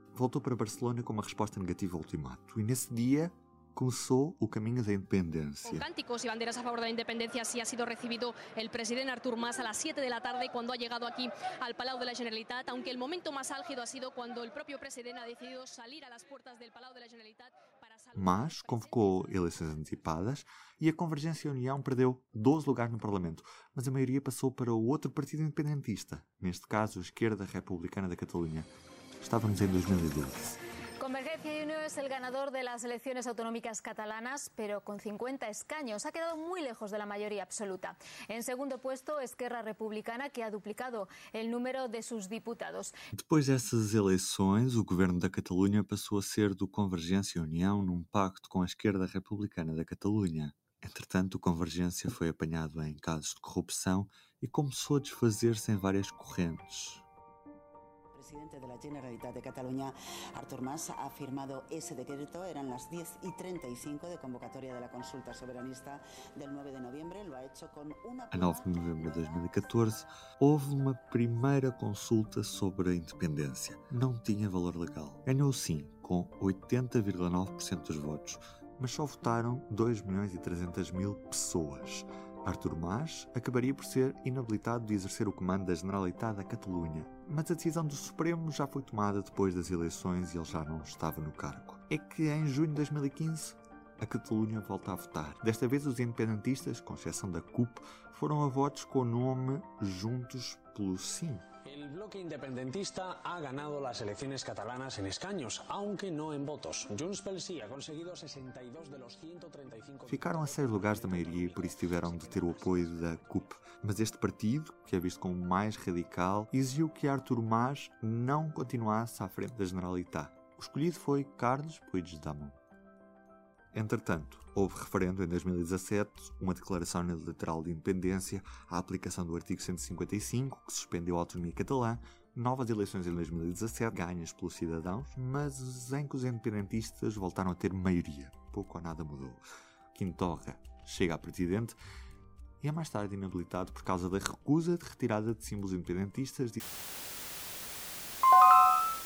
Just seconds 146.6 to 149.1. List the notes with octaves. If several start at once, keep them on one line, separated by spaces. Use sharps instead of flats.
C6
F#5
D#6
E6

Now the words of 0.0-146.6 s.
voltou para Barcelona com uma resposta negativa ao ultimato. E nesse dia começou o caminho da independência. Con cánticos y banderas a favor de la independencia, así ha sido recibido el presidente Artur Mas a las 7 de la tarde cuando ha llegado aquí al Palau de la Generalitat, aunque el momento más álgido ha sido cuando el propio presidente ha decidido salir a las puertas del Palau de la Generalitat para saludar Mas convocou eleições antecipadas e a Convergência e a União perdeu 12 lugares no Parlamento, mas a maioria passou para o outro partido independentista, neste caso a Esquerda Republicana da Catalunha. Estábamos en 2012. Convergencia y es el ganador de las elecciones autonómicas catalanas, pero con 50 escaños. Ha quedado muy lejos de la mayoría absoluta. En segundo puesto, Esquerra Republicana, que ha duplicado el número de sus diputados. Depois dessas eleições, o governo da Catalunha passou a ser do Convergência e União num pacto com a Esquerda Republicana da Catalunha. Entretanto, o Convergência foi apanhado em casos de corrupção e começou a desfazer-se em várias correntes. Presidente de la Generalitat de Cataluña, Artur Mas, ha firmado ese decreto. Eran las 10 y 35 de convocatoria de la consulta soberanista del 9 de noviembre. Lo ha hecho con una. A 9 de novembro de 2014, houve uma primeira consulta sobre a independência. Não tinha valor legal. Ganhou sim, com 80,9% dos votos, mas só votaram 2 milhões e 300 mil pessoas. Artur Mas acabaria por ser inabilitado de exercer o comando da Generalitat da Catalunha, mas a decisão do Supremo já foi tomada depois das eleições e ele já não estava no cargo. É que em junho de 2015 a Catalunha volta a votar. Desta vez os independentistas, com exceção da CUP, foram a votos com o nome Juntos pelo Sim. El bloque independentista ha ganado las elecciones catalanas en escaños, aunque no en votos. Junts pel Sí ha conseguido 62 de los 135. Ficaram a seis lugares da maioria e por isso tiveram de ter o apoio da CUP. Mas este partido, que é visto como mais radical, exigiu que Artur Mas não continuasse à frente da Generalitat. O escolhido foi Carlos Puigdemont. Entretanto, houve referendo em 2017, uma declaração unilateral de independência, a aplicação do artigo 155, que suspendeu a autonomia catalã, novas eleições em 2017, ganhas pelos cidadãos, mas em que os independentistas voltaram a ter maioria. Pouco ou nada mudou. Quintorra chega a presidente e é mais tarde inabilitado por causa da recusa de retirada de símbolos independentistas de